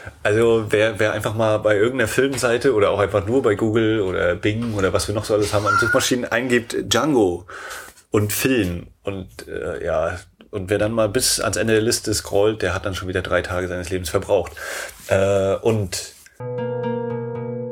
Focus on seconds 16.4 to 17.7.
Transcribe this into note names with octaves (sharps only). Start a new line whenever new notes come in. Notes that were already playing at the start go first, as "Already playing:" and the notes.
Already playing: B2
A#3
A#3
B2
B2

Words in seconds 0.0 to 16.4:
also wer, wer einfach mal bei irgendeiner Filmseite oder auch einfach nur bei Google oder Bing oder was wir noch so alles haben an Suchmaschinen eingibt Django und Film und äh, ja und wer dann mal bis ans Ende der Liste scrollt, der hat dann schon wieder drei Tage seines Lebens verbraucht. Äh, und